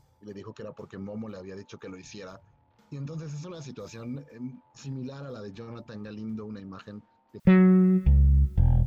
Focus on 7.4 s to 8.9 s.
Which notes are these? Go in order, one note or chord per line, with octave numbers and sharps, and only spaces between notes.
F#3
C#2
E1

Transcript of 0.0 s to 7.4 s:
y le dijo que era porque Momo le había dicho que lo hiciera. Y entonces es una situación em, similar a la de Jonathan Galindo, una imagen que